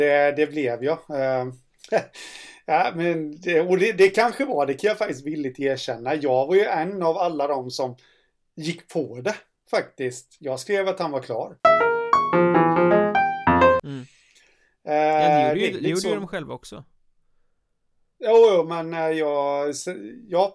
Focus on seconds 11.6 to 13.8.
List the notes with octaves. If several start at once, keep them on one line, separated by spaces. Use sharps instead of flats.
E5
A#4
C#6
F3
E3
F3
G#3
G5
F2
C5